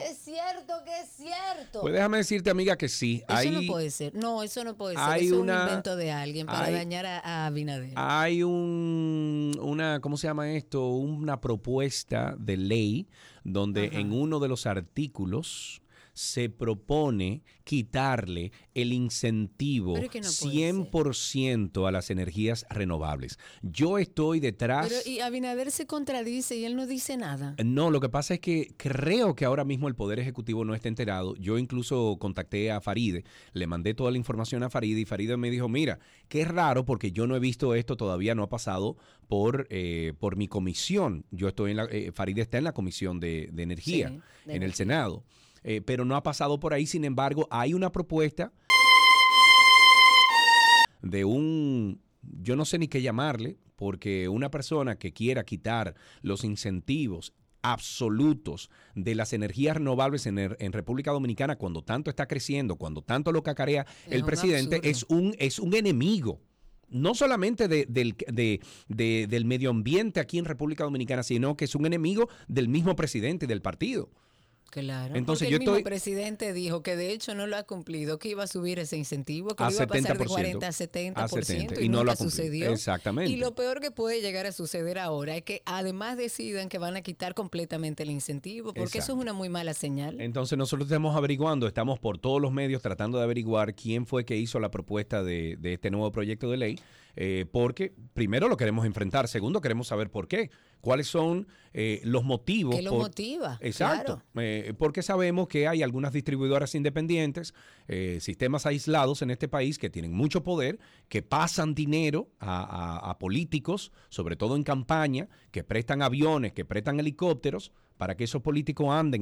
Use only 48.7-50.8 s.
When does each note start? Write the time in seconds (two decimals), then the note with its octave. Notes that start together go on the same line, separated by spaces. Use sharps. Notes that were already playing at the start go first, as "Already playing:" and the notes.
Already playing: C6
49.32 C6
50.31 A#5